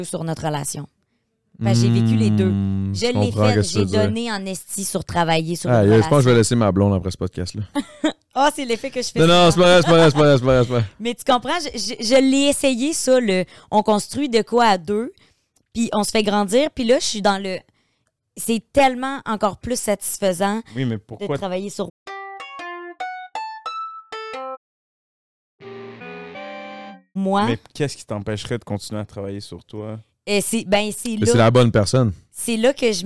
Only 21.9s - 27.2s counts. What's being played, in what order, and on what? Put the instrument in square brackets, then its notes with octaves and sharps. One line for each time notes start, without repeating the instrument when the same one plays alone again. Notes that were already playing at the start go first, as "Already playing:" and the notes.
[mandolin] G4
C#5
F4
F#5
A5
E6
A4
C4
[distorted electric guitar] A#2 G#3 [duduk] G4
[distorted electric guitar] F2 [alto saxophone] B3 [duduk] G#4
[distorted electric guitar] G#3 D4 [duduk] C5 [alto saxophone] D5 [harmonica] G5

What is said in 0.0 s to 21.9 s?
sur notre relation. J'ai vécu les deux. Hmm, Je l'ai fait, j'ai dire. donné en esti sur travailler sur Ah, une je pense que je vais laisser ma blonde après ce podcast-là. Ah, c'est l'effet que je fais. Non, non, c'est pas vrai, c'est pas vrai, c'est pas vrai, c'est pas vrai. Mais tu comprends, je, je- je l'ai essayé, ça, le on construit de quoi à deux, puis on se fait grandir, puis là, je suis dans le... C'est tellement encore plus satisfaisant Oui, mais de pourquoi travailler sur